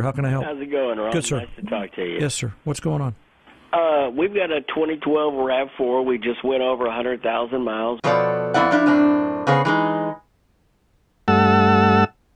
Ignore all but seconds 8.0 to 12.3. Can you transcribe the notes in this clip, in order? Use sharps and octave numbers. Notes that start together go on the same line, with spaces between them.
B2 F3 B3 A4 C#5 D5
F2 B3 E4 D5 F#5
F3 D4 E4
F#2 A2 C4 D4
C#3 B3 G#4 C5 C#5
E3 G#3 D#4
G2 A3 F#5 A5 E6